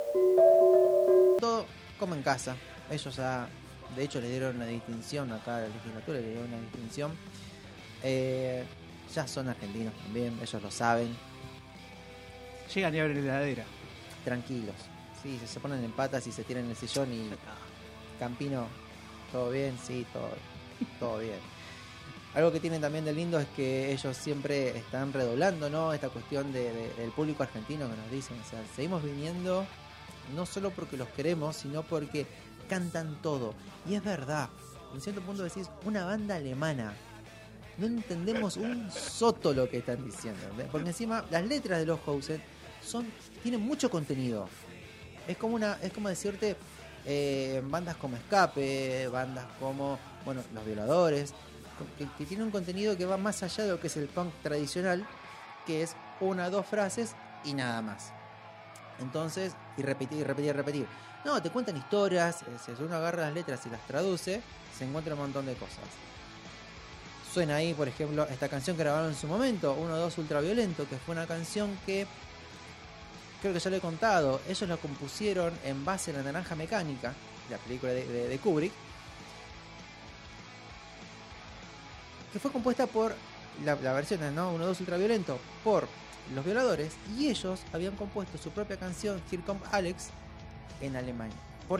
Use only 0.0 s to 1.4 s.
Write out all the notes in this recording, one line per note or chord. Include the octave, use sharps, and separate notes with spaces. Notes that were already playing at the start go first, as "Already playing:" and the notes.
Already playing: A#4 D5
F#4
D5 E5
F#4
D#5
D5
F#4 D5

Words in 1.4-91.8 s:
todo como en casa. Ellos ya de hecho le dieron una distinción acá a la legislatura le dieron una distinción. Eh, ya son argentinos también ellos lo saben. Llegan y abren la heladera. tranquilos. Sí se ponen en patas y se tiran en el sillón y Campino todo bien sí todo todo bien. Algo que tienen también de lindo es que ellos siempre están redoblando no esta cuestión de- de- del público argentino que nos dicen. O sea seguimos viniendo no solo porque los queremos sino porque cantan todo. Y es verdad en cierto punto decís una banda alemana. No entendemos un soto lo que están diciendo porque encima las letras de los Hausen son tienen mucho contenido. Es como una es como decirte eh, bandas como Escape bandas como bueno los violadores que, que tienen un contenido que va más allá de lo que es el punk tradicional que es una dos frases y nada más entonces y repetir y repetir repetir. No te cuentan historias eh, si uno agarra las letras y las traduce se encuentra un montón de cosas. Suena ahí por ejemplo esta canción que grabaron en su momento 1-2 ultraviolento que fue una canción que creo que ya lo he contado, ellos la compusieron en base a La Naranja Mecánica, la película de Kubrick, que fue compuesta por la, la versión ¿no? 1-2 Ultraviolento por los violadores y ellos habían compuesto su propia canción Here Come Alex en Alemania. Por